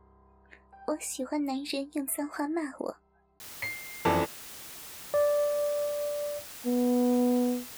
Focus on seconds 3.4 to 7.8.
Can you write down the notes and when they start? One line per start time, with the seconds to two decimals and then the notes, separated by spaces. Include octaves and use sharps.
3.62 C7
4.05 F#1 F2 E3 A4 D5
5.14 D5
6.66 B3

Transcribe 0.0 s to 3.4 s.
我喜欢男人用脏话骂我，